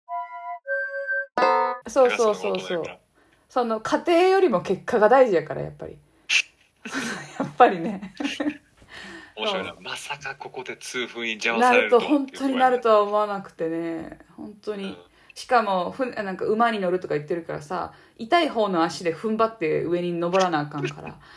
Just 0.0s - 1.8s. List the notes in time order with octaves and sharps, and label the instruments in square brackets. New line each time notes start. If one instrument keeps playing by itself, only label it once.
[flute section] F5 B5
C#5 G6
[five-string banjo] B3 C5 [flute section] A4 A#5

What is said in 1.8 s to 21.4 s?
そうそうそうそうその家庭よりも結果が大事やからやっぱり。やっぱりね。面白いな。まさかここで痛風に邪魔なされるとると本当になるとは思わなくてね。本当に、うん。しかもふなんか馬に乗るとか言ってるからさ痛い方の足で踏ん張って上に登らなあかんから。